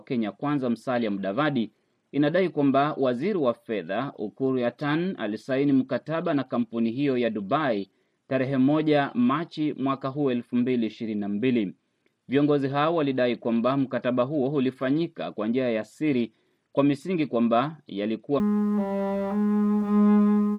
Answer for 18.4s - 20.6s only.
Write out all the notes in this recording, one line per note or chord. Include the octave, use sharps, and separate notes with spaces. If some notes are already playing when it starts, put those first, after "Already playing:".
Already playing: G#3
G3
G#3
G#3